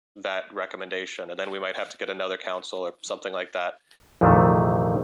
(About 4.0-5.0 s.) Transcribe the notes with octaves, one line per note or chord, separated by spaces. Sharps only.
A#1 F2 C3 D#3 E3 A3